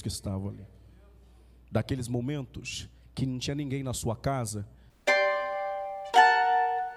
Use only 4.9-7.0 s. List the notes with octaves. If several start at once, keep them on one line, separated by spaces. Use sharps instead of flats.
D5 G5 C6
A#4 F#5 A5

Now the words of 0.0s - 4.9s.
que estava ali. Daqueles momentos que não tinha ninguém na sua casa,